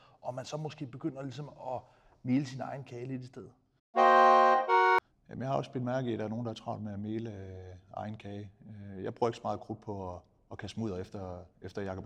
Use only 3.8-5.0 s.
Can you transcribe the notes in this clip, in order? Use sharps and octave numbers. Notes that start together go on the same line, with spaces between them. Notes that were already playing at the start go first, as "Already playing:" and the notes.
A#3 F#4 C5 D#5 G5
F#4 A#4 F#5